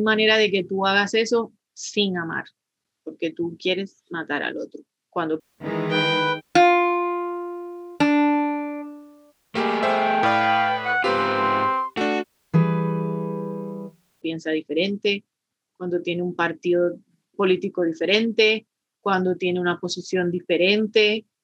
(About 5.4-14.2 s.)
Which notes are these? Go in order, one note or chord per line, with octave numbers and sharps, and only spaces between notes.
D#3 E3 G#3
B4 G5
F4
D4
G3 A3 A#3 G4 G#4
C5 E5 G5
A2 B4 D5 F5
F#5 F#6
G#2 C4 F4 G4 B4 C6
A3 D4 F#4
E3 G3 G#4 B4